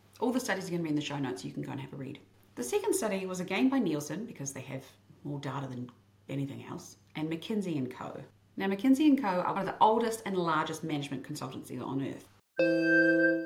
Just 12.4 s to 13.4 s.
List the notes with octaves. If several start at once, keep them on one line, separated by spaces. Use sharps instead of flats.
E3 C5 G6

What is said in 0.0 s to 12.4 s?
All the studies are going to be in the show notes, so you can go and have a read. The second study was again by Nielsen, because they have more data than anything else, and McKinsey & Co. Now, McKinsey & Co. are one of the oldest and largest management consultancies on earth.